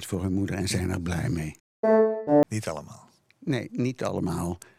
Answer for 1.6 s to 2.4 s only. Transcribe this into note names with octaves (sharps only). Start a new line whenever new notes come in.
A3
D3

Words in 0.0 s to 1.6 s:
voor hun moeder en zijn er blij mee.